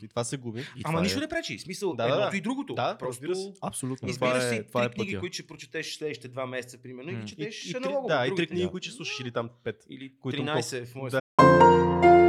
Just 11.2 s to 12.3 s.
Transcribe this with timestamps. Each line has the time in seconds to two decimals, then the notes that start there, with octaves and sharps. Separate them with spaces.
11.39 F2 D3 F3 C5 C6
11.60 A#4 A#5
12.02 F4 F5